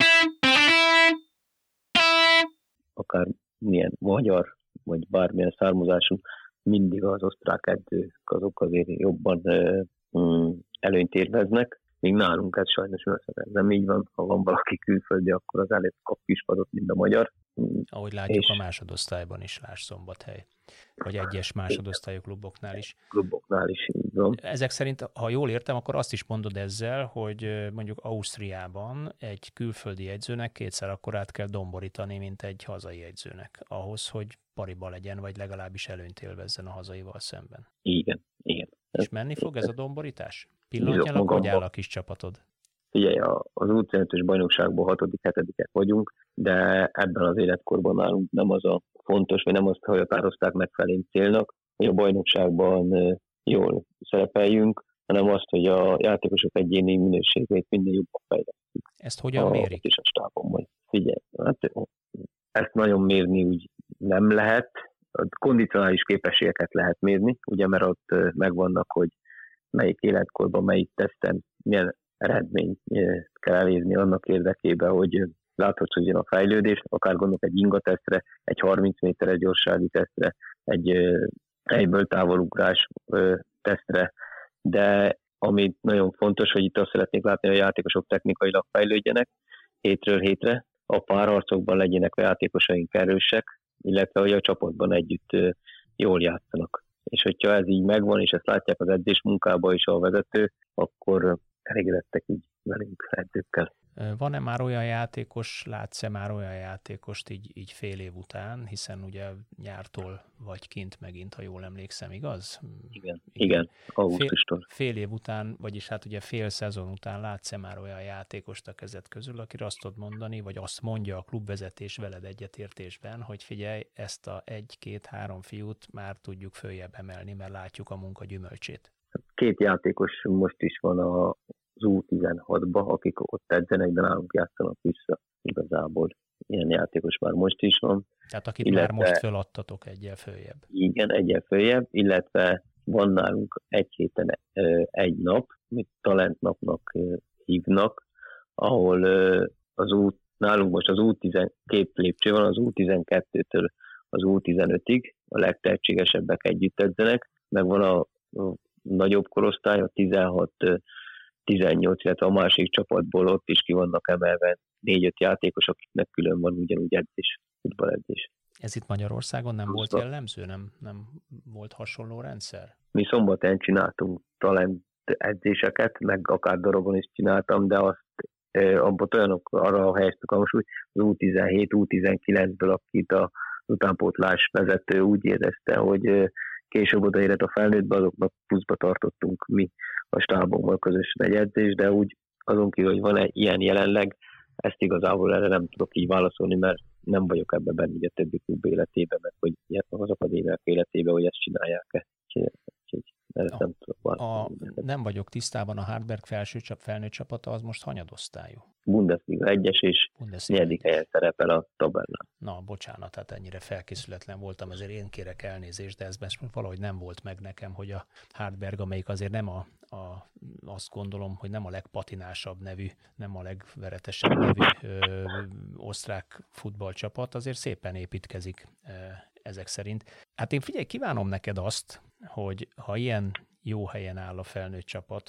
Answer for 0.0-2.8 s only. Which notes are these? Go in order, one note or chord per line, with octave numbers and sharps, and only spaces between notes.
E4
C4
D4
E4
F4
E4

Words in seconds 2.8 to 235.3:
akár milyen magyar, vagy bármilyen származású, mindig az osztrák edzők azok azért jobban uh, előnyt érveznek, még nálunk ez sajnos ez nem így van, ha van valaki külföldi, akkor az előtt kap kispadot, mint a magyar, ahogy látjuk és a másodosztályban is, Láss Szombathely, vagy egyes másodosztályú kluboknál is. Kluboknál is, így van. Ezek szerint, ha jól értem, akkor azt is mondod ezzel, hogy mondjuk Ausztriában egy külföldi edzőnek kétszer akkorát kell domborítani, mint egy hazai edzőnek, ahhoz, hogy pariba legyen, vagy legalábbis előnyt élvezzen a hazaival szemben. Igen, igen. És menni fog ez a domborítás? Pillanatnyilag hogy áll a kis csapatod? Figyelj, az útszerintes bajnokságból hatodik, hetedikek vagyunk, de ebben az életkorban nálunk nem az a fontos, vagy nem azt határozták meg felén célnak, hogy a bajnokságban jól szerepeljünk, hanem azt, hogy a játékosok egyéni minőségét minden jobban fejlesztjük. Ezt hogyan mérik? És a stábon majd. Figyelj, hát ezt nagyon mérni úgy nem lehet. A kondicionális képességeket lehet mérni, ugye, mert ott megvannak, hogy melyik életkorban, melyik teszten milyen eredményt kell elérni annak érdekében, hogy látható, hogy jön a fejlődés, akár gondolok egy inga tesztre, egy 30 méteres gyorsági tesztre, egy egyből távolugrás tesztre, de ami nagyon fontos, hogy itt azt szeretnék látni, hogy a játékosok technikailag fejlődjenek hétről hétre, a párharcokban legyenek a játékosaink erősek, illetve hogy a csapatban együtt jól játszanak. És hogyha ez így megvan, és ezt látják az edzés munkába is a vezető, akkor elégedettek így velünk edzőkkel. Van-e már olyan játékos, látsz-e már olyan játékost így, így fél év után, hiszen ugye nyártól vagy kint megint, ha jól emlékszem, igaz? Igen, igen, augusztustól. Fél, fél év után, vagyis hát ugye fél szezon után látsz-e már olyan játékost a kezed közül, akire azt tudod mondani, vagy azt mondja a klubvezetés veled egyetértésben, hogy figyelj, ezt a egy-két-három fiút már tudjuk följebb emelni, mert látjuk a munka gyümölcsét. Két játékos most is van az U16-ba, akik ott edzenek, de nálunk játszanak vissza igazából. Ilyen játékos már most is van. Tehát akit illetve, már most feladtatok egyel följebb. Igen, egyel följebb, illetve van nálunk egy héten egy nap, mit talent napnak hívnak, ahol az út, nálunk most az út 12 lépcső van, az út 12-től az út 15-ig, a legtehetségesebbek együtt edzenek, meg van a, a nagyobb korosztály, a 16 18, illetve a másik csapatból ott is ki vannak emelve négy-öt játékos, akiknek külön van ugyanúgy edzés, futballedzés. Ez itt Magyarországon nem volt jellemző? Nem, nem volt hasonló rendszer? Mi szombaton csináltunk talent edzéseket, meg akár dorogon is csináltam, de azt abban olyanok arra helyeztük a most, az U17, U19-ből, akit a utánpótlás vezető úgy érezte, hogy később odaérett a felnőttbe, azoknak pluszba tartottunk mi a stábommal közösen egy edzés, de úgy azon kívül, hogy van egy ilyen jelenleg, ezt igazából erre nem tudok így válaszolni, mert nem vagyok ebben benne a többi klub életében, mert hogy az akadémiák életében, hogy ezt csinálják-e. A, nem, a, nem vagyok tisztában, a Hardberg felső csap, felnőtt csapata az most hanyadosztályú? Bundesliga 1-es és Bundesliga negyedik helyen szerepel a tabellán. Na, bocsánat, tehát ennyire felkészületlen voltam, ezért én kérek elnézést, de ez valahogy nem volt meg nekem, hogy a Hardberg, amelyik azért nem a, a azt gondolom, hogy nem a legpatinásabb nevű, nem a legveretesebb nevű ö, osztrák futballcsapat, azért szépen építkezik ö, ezek szerint. Hát én figyelj, kívánom neked azt, hogy ha ilyen jó helyen áll a felnőtt csapat,